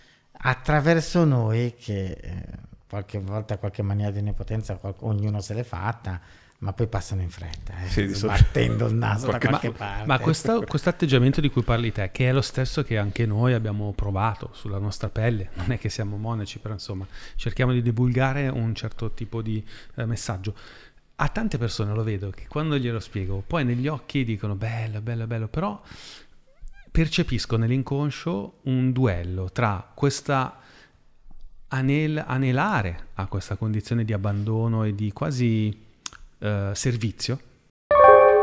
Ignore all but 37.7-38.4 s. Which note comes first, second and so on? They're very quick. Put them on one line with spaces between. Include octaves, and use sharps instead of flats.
D5 C#6 C5 G5 G#4